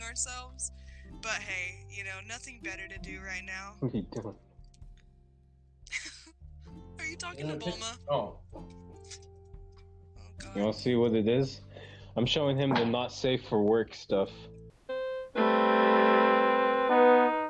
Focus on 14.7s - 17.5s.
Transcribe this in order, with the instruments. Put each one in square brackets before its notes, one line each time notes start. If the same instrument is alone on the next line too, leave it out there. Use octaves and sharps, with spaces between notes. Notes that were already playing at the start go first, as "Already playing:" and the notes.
[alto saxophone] C5
[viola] G3 A3 [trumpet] C4 [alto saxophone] B4
[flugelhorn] B3 [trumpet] D#4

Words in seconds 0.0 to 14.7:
ourselves. But hey, you know, nothing better to do right now. What are you doing? Are you talking to Bulma? Oh, Oh You want to see what it is? I'm showing him the not safe for work stuff.